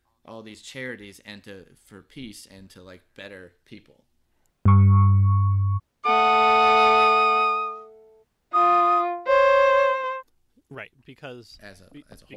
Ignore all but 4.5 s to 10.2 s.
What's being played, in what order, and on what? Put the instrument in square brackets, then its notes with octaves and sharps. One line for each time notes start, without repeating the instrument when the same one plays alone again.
[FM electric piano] G2 C#6
[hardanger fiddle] A3 F#5 [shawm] D#6
[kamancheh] F4 [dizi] D#6
[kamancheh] C5 [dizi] C#5